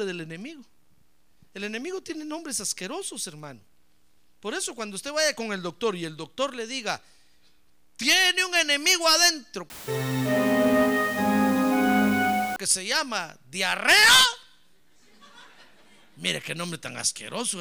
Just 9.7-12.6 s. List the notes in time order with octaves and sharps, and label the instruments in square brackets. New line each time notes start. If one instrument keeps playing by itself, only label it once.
[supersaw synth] C3 A4 A#6
[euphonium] G#3 [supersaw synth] B3 C4 [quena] D#5
[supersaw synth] G2 G#3 D#6 [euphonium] C4 [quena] G#5
[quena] F#5